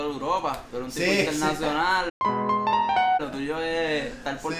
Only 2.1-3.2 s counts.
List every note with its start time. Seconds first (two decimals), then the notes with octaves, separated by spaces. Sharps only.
2.21 C6
2.25 B2 G#3 B5
2.49 C6
2.67 A5
2.73 A#5
2.89 G5
2.96 F#5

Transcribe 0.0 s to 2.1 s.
Europa, eres un tipo Sí, internacional,